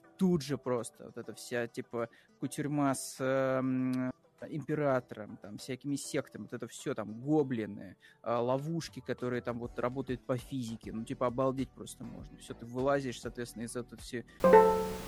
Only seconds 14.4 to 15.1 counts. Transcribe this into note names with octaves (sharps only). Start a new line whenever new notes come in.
F#3 C5
A4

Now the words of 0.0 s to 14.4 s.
Тут же просто вот эта вся, типа, кутюрьма с э, императором, там, всякими сектами, вот это все там, гоблины, а, ловушки, которые там вот работают по физике, ну, типа, обалдеть просто можно. Все, ты вылазишь, соответственно, из этой все